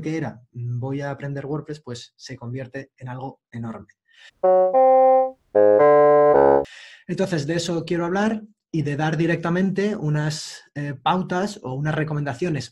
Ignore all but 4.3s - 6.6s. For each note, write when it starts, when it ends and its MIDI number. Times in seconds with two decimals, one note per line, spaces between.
4.43 4.66 54
4.74 5.23 60
5.55 5.78 44
5.79 6.32 50
6.33 6.57 37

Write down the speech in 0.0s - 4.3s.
que era mm, voy a aprender WordPress, pues se convierte en algo enorme.